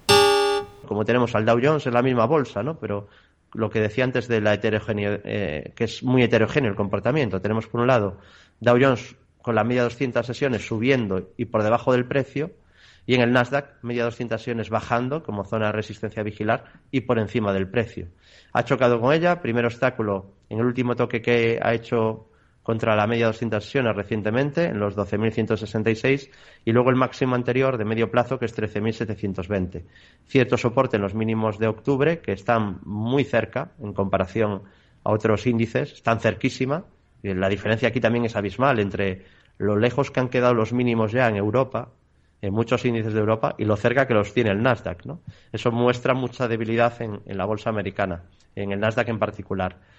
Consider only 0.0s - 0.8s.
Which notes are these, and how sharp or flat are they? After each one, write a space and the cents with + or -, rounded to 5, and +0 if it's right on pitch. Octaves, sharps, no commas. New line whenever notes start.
D4 -35 G#4 -40 A5 +35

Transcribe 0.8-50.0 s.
Como tenemos al Dow Jones en la misma bolsa, ¿no? Pero lo que decía antes de la heterogeneidad, eh, que es muy heterogéneo el comportamiento. Tenemos por un lado Dow Jones con la media 200 sesiones subiendo y por debajo del precio, y en el Nasdaq, media 200 sesiones bajando como zona de resistencia vigilar y por encima del precio. Ha chocado con ella, primer obstáculo en el último toque que ha hecho contra la media 200 sesiones recientemente, en los 12.166, y luego el máximo anterior de medio plazo, que es 13.720. Cierto soporte en los mínimos de octubre, que están muy cerca en comparación a otros índices, están cerquísima. La diferencia aquí también es abismal entre lo lejos que han quedado los mínimos ya en Europa en muchos índices de Europa y lo cerca que los tiene el Nasdaq. ¿no? Eso muestra mucha debilidad en, la bolsa americana, en el Nasdaq en particular.